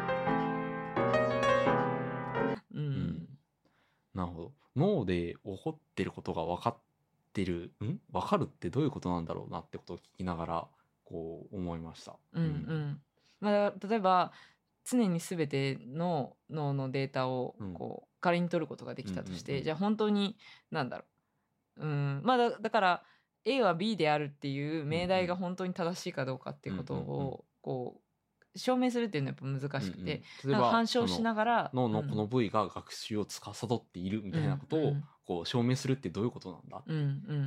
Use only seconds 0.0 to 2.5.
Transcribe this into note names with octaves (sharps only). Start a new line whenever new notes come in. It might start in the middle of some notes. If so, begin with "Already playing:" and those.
Already playing: C3 F3 G#3 C4 G4 A#4
C5
E3 A3 C4
B2 G3 A#3 C#5
D#5
C#5
C#5
C5
C3 E3 G#3 B3 B4
C#3 F#3 A3 C4 A#4